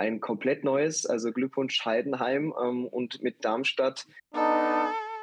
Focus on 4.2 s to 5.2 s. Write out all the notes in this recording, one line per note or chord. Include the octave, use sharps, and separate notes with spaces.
B3 D4 D#4 A4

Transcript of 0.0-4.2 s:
Ein komplett neues, also Glückwunsch Heidenheim ähm, und mit Darmstadt